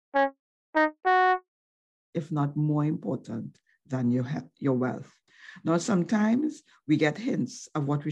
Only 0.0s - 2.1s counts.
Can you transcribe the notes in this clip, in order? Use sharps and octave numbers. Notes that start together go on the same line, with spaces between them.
C#4
D#4
F#4